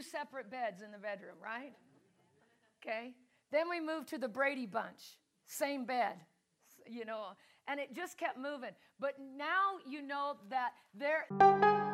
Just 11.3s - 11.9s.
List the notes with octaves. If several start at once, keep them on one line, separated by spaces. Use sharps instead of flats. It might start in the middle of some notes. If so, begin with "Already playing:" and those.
Already playing: D3 G3
G4 G5
G#4 G#5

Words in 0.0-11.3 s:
separate beds in the bedroom, right? Okay. Then we moved to the Brady Bunch, same bed, you know, and it just kept moving. But now you know that there,